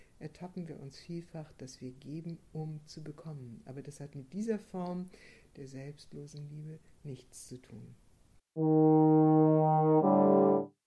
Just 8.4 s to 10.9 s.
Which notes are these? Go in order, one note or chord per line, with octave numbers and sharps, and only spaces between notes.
D#3
A2 D3 G3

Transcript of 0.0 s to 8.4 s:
ertappen wir uns vielfach, dass wir geben, um zu bekommen. Aber das hat mit dieser Form der selbstlosen Liebe nichts zu tun.